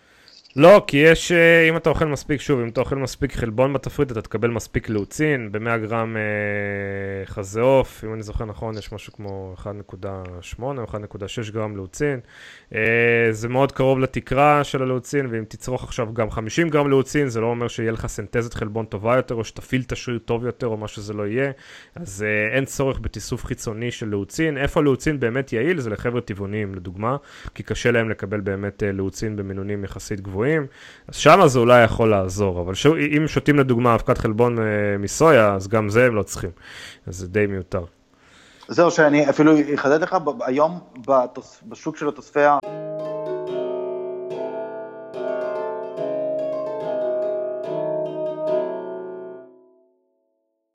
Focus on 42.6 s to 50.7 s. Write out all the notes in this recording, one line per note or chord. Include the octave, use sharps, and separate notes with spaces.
D#3 G#3 G#4
C5
A4
F#4
C3 F#3 A3 D#5
C3 E3 A3 E5
C3 F#3 A3 D#5
C#5
C5
A4
C5
C#3 E3 G#3
C#5
C5
A4
C3 E3 G#3 G#4
F#4
G#4
D#3 F#3 A3 E4
D#4
D#4
C3 F#3 A3 E4